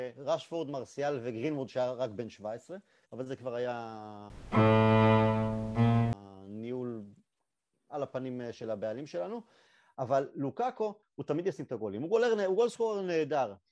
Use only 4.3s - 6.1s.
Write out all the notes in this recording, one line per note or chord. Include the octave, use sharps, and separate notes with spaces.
A2
A#2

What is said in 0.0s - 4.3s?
רשפורד, מרסיאל וגרינווד שהיה רק בן 17, אבל זה כבר היה